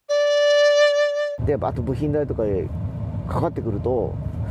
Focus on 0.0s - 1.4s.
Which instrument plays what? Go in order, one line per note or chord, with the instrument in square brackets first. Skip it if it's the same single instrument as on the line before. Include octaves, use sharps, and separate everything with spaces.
[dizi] D5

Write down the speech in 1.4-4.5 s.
であと部品代とかかかってくると